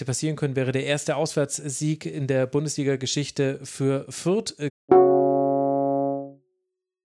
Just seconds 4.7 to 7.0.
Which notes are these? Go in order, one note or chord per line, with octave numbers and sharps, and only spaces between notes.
C#3 F#4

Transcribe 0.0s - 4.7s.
passieren können, wäre der erste Auswärtssieg in der Bundesliga-Geschichte für Fürth äh,